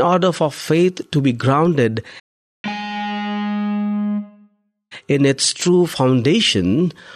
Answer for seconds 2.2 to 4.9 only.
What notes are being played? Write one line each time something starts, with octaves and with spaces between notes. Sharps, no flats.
G#3 G#5